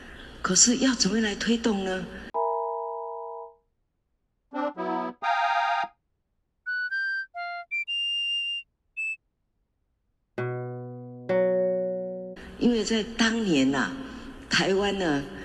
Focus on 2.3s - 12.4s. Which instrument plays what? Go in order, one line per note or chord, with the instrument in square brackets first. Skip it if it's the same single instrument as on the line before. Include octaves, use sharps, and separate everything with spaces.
[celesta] A#4 E5 G#5 A#5 B5
[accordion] C4 D4
F#3 B3 E4
F5 G5 G#5 A#5 D#6
[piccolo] F#6
G6
F5
D7
F7
E7
[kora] B2
F#3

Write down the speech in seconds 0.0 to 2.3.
可是要怎么来推动呢？